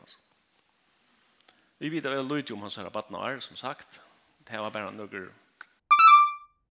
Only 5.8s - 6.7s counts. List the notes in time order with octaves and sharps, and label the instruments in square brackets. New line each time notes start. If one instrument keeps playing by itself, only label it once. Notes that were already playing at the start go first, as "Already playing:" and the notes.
[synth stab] D6
E6
D6